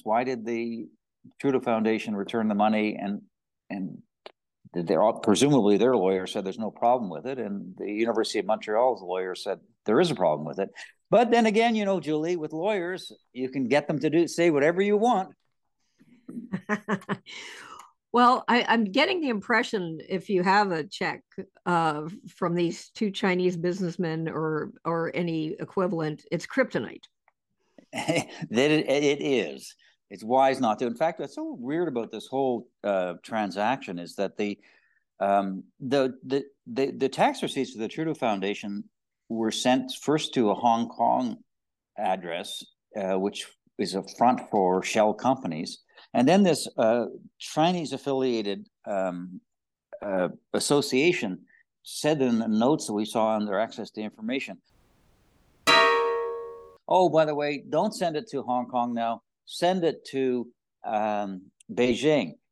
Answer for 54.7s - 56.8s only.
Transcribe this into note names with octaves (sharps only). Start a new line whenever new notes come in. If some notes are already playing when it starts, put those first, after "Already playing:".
G4 A#4 C#5 D#5 E5